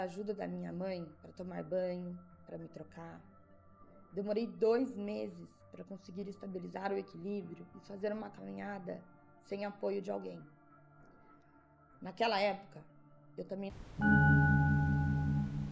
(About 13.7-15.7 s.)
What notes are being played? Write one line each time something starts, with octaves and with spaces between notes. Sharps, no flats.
E2 D3 G#3 C#4 G#5 F#6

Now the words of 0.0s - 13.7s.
ajuda da minha mãe para tomar banho, para me trocar. Demorei dois meses para conseguir estabilizar o equilíbrio e fazer uma caminhada sem apoio de alguém. Naquela época, eu também